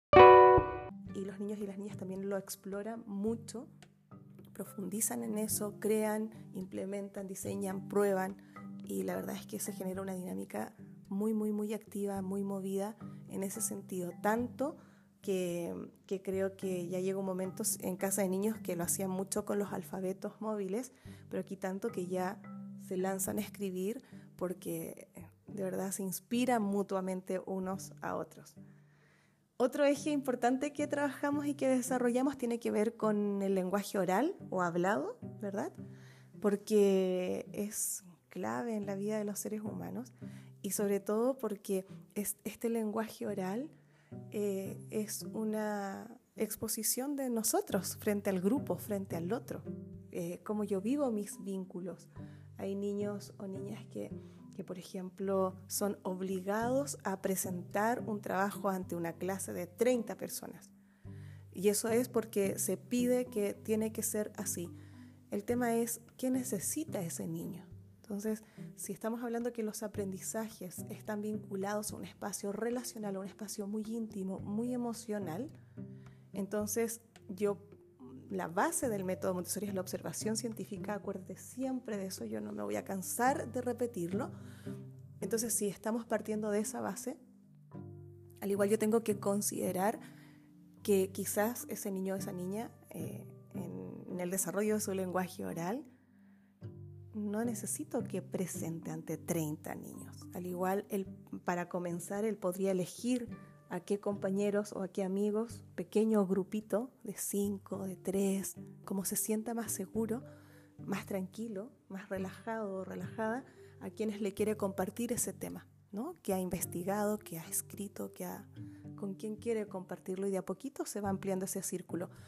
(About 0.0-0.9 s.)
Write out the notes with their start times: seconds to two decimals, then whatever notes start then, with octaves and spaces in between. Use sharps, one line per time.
0.13 D5
0.16 F#4
0.19 B4